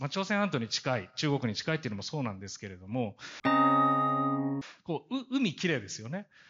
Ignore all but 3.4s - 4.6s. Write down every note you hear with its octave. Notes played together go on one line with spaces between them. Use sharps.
C#3 C4 C#4 D#5 A#5 D#6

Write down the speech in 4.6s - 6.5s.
こう、海綺麗ですよね。